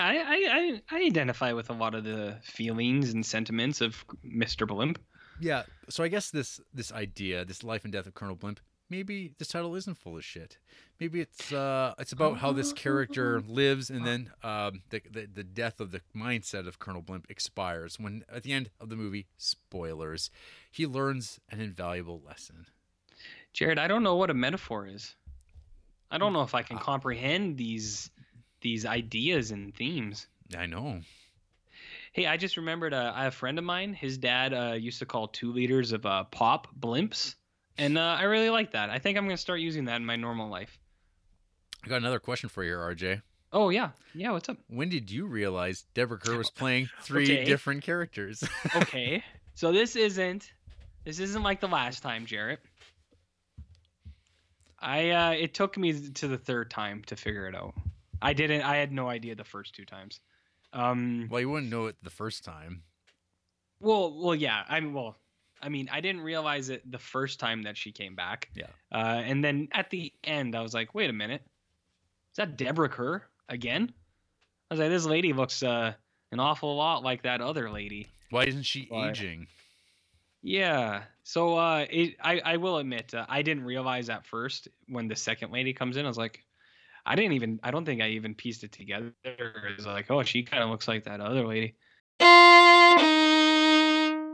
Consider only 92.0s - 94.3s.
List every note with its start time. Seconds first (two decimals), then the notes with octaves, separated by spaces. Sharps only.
92.20 F4
92.98 D#4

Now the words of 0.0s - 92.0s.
I, I, I, identify with a lot of the feelings and sentiments of Mr. Blimp. Yeah. So I guess this this idea, this life and death of Colonel Blimp, maybe this title isn't full of shit. Maybe it's uh it's about how this character lives and then um the, the the death of the mindset of Colonel Blimp expires when at the end of the movie, spoilers, he learns an invaluable lesson. Jarrett, I don't know what a metaphor is. I don't know if I Uh, can comprehend these these ideas and themes. I know. Hey, I just remembered uh, I have a friend of mine. His dad uh, used to call two liters of uh, pop blimps, and uh, I really like that. I think I'm going to start using that in my normal life. I got another question for you, RJ. Oh yeah, yeah. What's up? When did you realize Deborah Kerr was playing three Okay. different characters? Okay, so this isn't this isn't like the last time, Jarrett. I uh, it took me to the third time to figure it out. I didn't. I had no idea the first two times. Um. well, you wouldn't know it the first time. Well. Well. Yeah. I mean. Well. I mean. I didn't realize it the first time that she came back. Yeah. Uh. And then at the end, I was like, wait a minute. Is that Deborah Kerr again? I was like, this lady looks uh an awful lot like that other lady. Why isn't she Why? aging? Yeah. So uh, it, I I will admit uh, I didn't realize at first when the second lady comes in. I was like, I didn't even. I don't think I even pieced it together. It's like, oh, she kind of looks like that other lady,